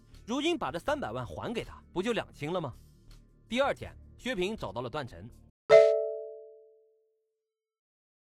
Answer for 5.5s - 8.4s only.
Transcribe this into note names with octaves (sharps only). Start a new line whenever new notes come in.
A4 D5 E5